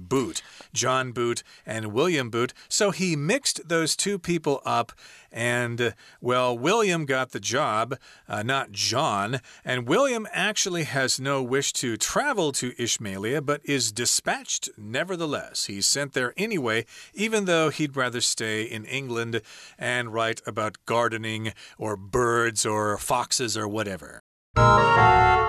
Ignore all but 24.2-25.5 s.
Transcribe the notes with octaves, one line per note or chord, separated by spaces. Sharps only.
A#2 D3 G#3 A#4 E6
A#4 C#5 A#5
D1 A#1 F#4 A4 F5